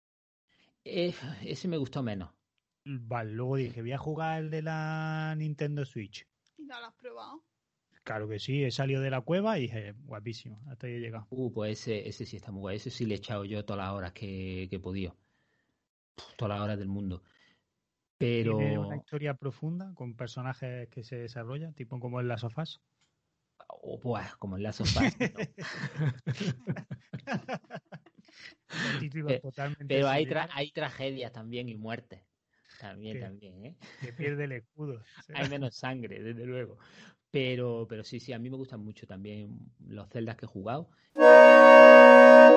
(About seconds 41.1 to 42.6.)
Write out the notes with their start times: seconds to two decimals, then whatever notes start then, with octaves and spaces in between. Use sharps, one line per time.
41.18 B3 D#4 C#5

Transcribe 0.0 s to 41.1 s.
Eh, ese me gustó menos. Vale, luego dije, voy a jugar el de la Nintendo Switch. ¿Y no lo has probado? Claro que sí, he salido de la cueva y dije, guapísimo, hasta ahí he llegado. Uh, pues ese, ese sí está muy guay. Ese sí le he echado yo todas las horas que, que he podido. Todas las horas del mundo. Pero, Tiene una historia profunda con personajes que se desarrollan, tipo como en las sofás. oh, buah, como en Last of Us, no. Título Eh, totalmente Pero hay, tra- hay tragedias también y muertes. También, también, ¿eh? que pierde el escudo. O sea, Hay menos sangre, desde luego. Pero, pero sí, sí, a mí me gustan mucho también los Zeldas que he jugado.